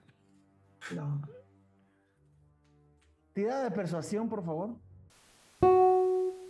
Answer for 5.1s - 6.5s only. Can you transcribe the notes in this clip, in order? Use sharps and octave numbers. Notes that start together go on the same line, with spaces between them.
F#4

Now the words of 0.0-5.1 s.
no. tirada de persuasión, por favor.